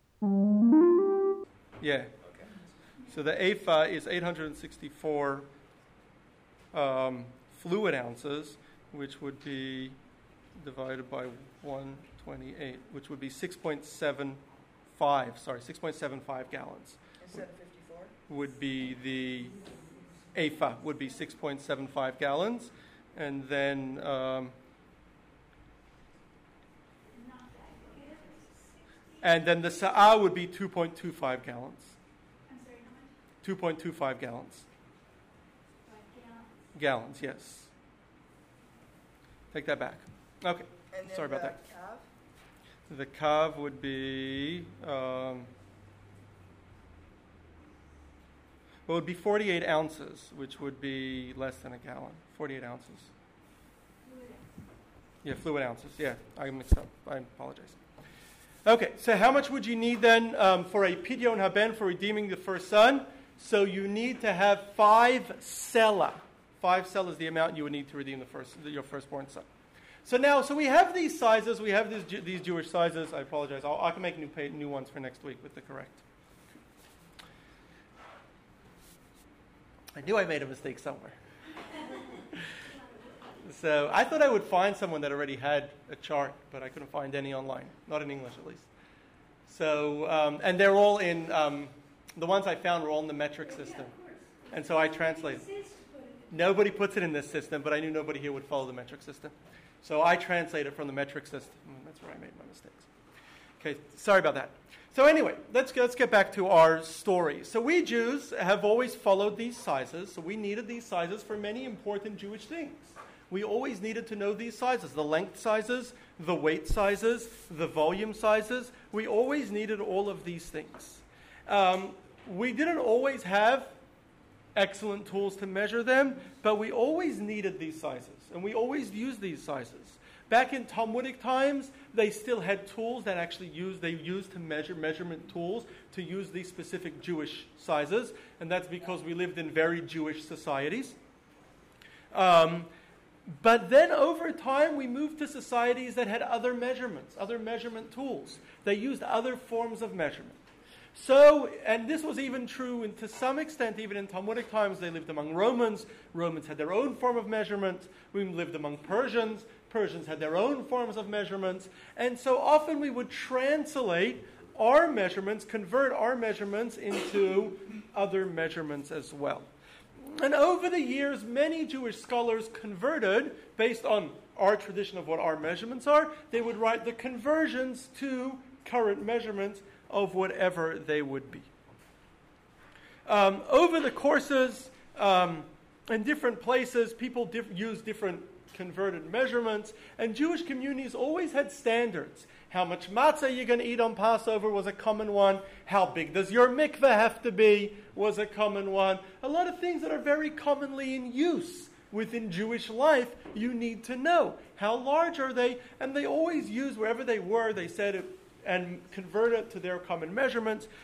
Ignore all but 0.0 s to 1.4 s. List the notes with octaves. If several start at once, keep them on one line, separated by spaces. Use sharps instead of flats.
G#3
G3
G#3
A#3
D#4
F4
G4